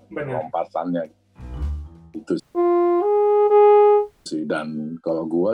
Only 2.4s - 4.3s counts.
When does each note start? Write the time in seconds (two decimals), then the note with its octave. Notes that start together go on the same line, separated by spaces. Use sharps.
2.56 F4
3.02 G#4
3.50 G#4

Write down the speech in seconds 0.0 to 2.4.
lompatannya. Itu